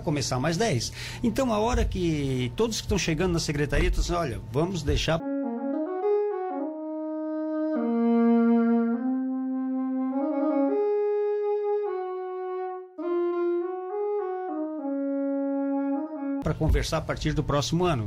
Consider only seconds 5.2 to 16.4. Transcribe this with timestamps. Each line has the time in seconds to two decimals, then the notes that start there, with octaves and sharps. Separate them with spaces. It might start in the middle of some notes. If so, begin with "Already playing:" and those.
Already playing: C#4
5.44 A#3
5.57 C#4
5.73 D#4
5.86 F#4
6.02 G#4
6.31 F#4
6.51 C#4
6.60 D#4
7.77 A#3
8.94 C4
10.11 C#4
10.21 D#4
10.31 C#4
10.40 D#4
10.50 C#4
10.69 G#4
11.86 F#4
12.98 D#4
13.03 F4
13.32 F4
13.62 F#4
13.90 G#4
14.20 F#4
14.49 D#4
14.79 C#4
15.95 D#4
16.06 D#4
16.16 C#4